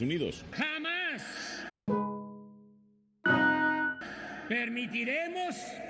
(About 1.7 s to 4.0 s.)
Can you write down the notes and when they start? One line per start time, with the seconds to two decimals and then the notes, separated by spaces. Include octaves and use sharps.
1.88 G#3 B4
3.26 F2 C3 F3 D#4 F#6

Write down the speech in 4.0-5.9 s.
permitiremos